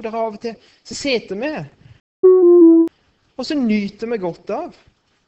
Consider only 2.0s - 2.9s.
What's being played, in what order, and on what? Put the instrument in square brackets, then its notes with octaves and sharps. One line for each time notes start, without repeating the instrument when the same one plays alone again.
[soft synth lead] F#4
F4
E4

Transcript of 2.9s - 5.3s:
og så nyter vi godt av.